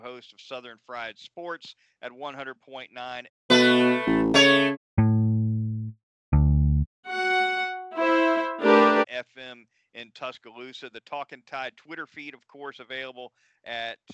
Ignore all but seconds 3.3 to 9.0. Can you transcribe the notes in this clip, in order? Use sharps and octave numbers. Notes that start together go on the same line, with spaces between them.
B2 A3 B4
A1
C#3 A3 C#5
A2
D2
F#4 F#5
E4 C5 E5
A3 D4 G4 A#4 B4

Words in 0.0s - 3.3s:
host of Southern Fried Sports at 100.9